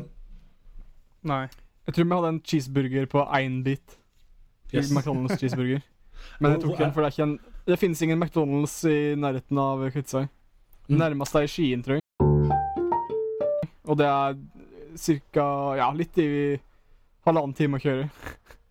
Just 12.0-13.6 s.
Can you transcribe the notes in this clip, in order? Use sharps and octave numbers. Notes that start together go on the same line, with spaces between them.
D2
G5
F4
A#5
A4
D5